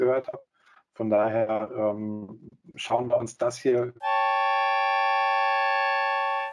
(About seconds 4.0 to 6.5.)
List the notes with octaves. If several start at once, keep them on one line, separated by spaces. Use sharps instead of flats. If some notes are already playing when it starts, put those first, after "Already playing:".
C#5 G5 A5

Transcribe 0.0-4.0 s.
gehört habe. Von daher ähm, schauen wir uns das hier